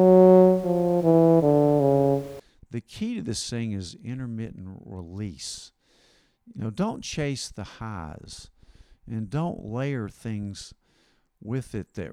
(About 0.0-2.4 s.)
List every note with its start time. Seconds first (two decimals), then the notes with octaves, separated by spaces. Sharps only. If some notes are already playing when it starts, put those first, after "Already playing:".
Already playing: F#3
0.65 F3
1.03 E3
1.42 D3
1.80 C#3